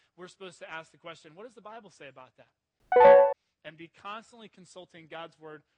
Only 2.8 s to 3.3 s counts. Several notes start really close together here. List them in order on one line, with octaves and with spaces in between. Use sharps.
F#5 B4 A5 C#5